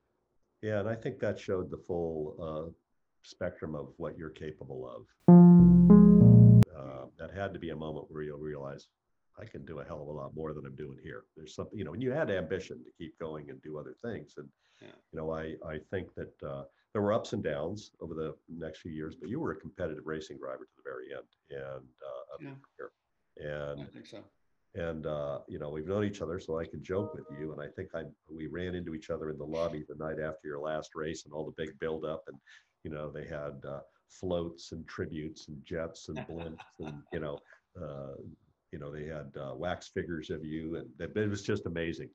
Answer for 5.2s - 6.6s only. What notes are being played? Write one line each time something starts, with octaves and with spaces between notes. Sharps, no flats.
F3
C2
G#3
A#2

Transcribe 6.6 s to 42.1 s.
Uh, that had to be a moment where you'll realize I can do a hell of a lot more than I'm doing here. There's something, you know, and you had ambition to keep going and do other things. And, yeah. you know, I, I think that uh, there were ups and downs over the next few years, but you were a competitive racing driver to the very end and uh, yeah. Career. And I think so. And, uh, you know, we've known each other, so I can joke with you. And I think I, we ran into each other in the lobby the night after your last race and all the big buildup. And, you know, they had uh, floats and tributes and jets and blimps and, you know, uh, you know, they had uh, wax figures of you, and it was just amazing.